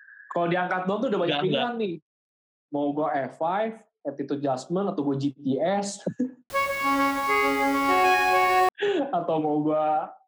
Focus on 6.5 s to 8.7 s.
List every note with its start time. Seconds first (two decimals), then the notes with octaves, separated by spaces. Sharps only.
6.54 C#5
6.69 C#5
6.84 C#4
6.98 C#5
7.14 C#5
7.29 G#4
7.43 C#4
7.58 C#4
7.73 C#5
7.88 F#4
8.03 G#5
8.18 F#4
8.33 C#5
8.48 F#4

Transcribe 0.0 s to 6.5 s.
Kalau diangkat doang tuh udah banyak pilihan nih. Mau gue F5, attitude adjustment, atau gue GPS,